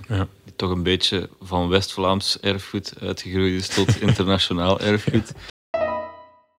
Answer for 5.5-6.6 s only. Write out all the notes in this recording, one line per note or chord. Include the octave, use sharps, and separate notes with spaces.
E5
D#5
B5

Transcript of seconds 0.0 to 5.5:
Ja. Die toch een beetje van West-Vlaams erfgoed uitgegroeid is tot internationaal erfgoed.